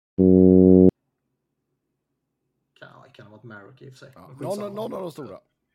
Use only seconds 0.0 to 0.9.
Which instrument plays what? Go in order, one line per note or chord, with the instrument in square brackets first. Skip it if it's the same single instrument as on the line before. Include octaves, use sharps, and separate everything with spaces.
[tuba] F#2